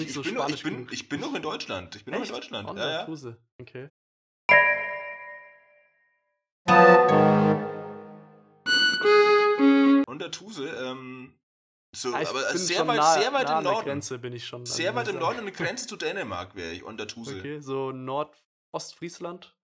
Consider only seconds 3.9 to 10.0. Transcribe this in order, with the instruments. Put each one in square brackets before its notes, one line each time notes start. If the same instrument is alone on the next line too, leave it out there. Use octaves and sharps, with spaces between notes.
[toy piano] D5 B5 [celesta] A#6 C7 D7
[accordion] F3 F#3 A5 [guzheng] B3
[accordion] G#2 D#3 [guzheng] C#5
[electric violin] F#6
G#4
C#4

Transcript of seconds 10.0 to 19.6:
Ondatuse, ähm. So, Ah, ich aber sehr weit, nah, sehr weit nah im an der Norden. Grenze bin ich schon. Sehr weit im ich Norden an der Grenze zu Dänemark wäre ich, Ondatuse. Okay, so Nordostfriesland?